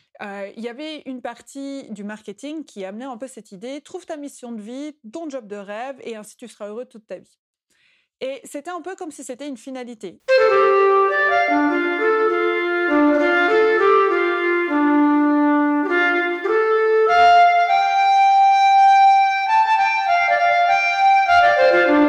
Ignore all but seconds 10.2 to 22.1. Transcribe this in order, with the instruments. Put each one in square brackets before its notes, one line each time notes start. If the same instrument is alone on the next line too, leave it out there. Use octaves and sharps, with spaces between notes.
[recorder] C5
A4
G4
D5
F5
D4
F4
A4
F4
D4
D4
F4
A4
G4
F4
D4
G4
F4
G4
A4
F5
F5
G5
A5
A5
G5
F5
D5
F5
G5
F5
D5
C5
F4
D4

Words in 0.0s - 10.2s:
Euh, il y avait une partie du marketing qui amenait un peu cette idée trouve ta mission de vie, ton job de rêve, et ainsi tu seras heureux toute ta vie. Et c'était un peu comme si c'était une finalité.